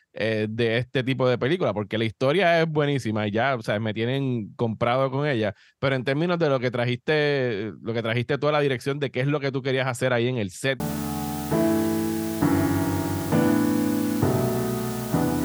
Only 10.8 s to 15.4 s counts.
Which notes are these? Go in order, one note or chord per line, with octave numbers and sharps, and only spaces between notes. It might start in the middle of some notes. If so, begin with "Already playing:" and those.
Already playing: E2 D3 A3 D4
G2 E3 A3 E4
G1 F#2 E3
A2 E3 B3 D4
C2 B2 F#3 A3
E2 C3 E3 B3 D4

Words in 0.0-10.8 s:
eh, de este tipo de película, porque la historia es buenísima y ya, o sea, me tienen comprado con ella, pero en términos de lo que trajiste, lo que trajiste toda la dirección de qué es lo que tú querías hacer ahí en el set,